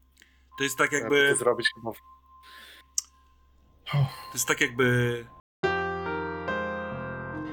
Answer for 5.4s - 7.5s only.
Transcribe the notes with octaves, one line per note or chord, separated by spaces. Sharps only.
F2 G4
D#3 A#4
G#3 C5
F1
D#3